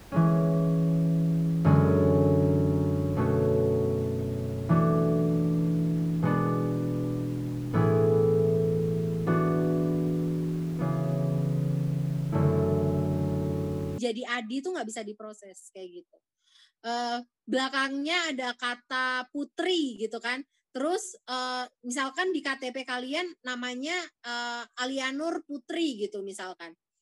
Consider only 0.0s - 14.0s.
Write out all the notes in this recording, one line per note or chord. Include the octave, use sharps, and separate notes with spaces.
E3 G#3 C#4
F#2 D3 G#3 C#4
B2 A3 C#4 F#4
E3 A3 D4 F#4
B2 G#3 B3 D4
A2 E3 B3 E4 G#4
E3 B3 D4 F#4
C#3 E3 B3
F#2 D3 A3 E4